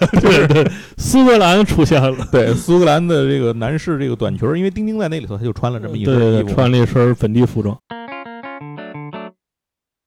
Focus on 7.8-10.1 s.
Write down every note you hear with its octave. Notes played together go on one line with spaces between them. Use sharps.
A#3
C#4 F4
A#3
C#4 F4
D3
F#3 A3 D4
D3
F#3 A3 D4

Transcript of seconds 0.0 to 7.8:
对对，苏格兰出现了，对，苏格兰的这个男士这个短裙儿，因为丁丁在那里头他就穿了这么一身衣服。穿了一身本地服装。